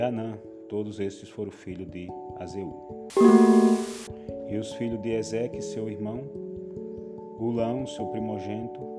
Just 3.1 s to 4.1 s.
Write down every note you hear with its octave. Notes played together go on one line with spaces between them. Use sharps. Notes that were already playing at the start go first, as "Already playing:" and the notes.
A3 A#3 F#4 G4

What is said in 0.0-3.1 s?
Anã, todos estes foram filhos de Azeu.